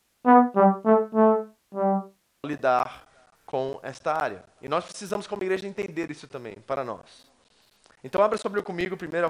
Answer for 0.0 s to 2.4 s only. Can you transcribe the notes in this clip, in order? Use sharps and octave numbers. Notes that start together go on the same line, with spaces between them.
B3
G3
A3
A3
G3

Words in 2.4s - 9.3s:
lidar com esta área. E nós precisamos, como igreja, entender isso também para nós. Então, abra sobre comigo, primeira